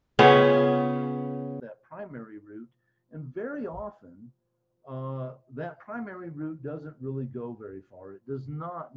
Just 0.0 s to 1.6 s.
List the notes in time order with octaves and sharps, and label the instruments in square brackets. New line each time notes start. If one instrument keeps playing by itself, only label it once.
[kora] C#3 B3 C#4 F4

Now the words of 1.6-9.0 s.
that primary root. And very often, uh, that primary root doesn't really go very far. It does not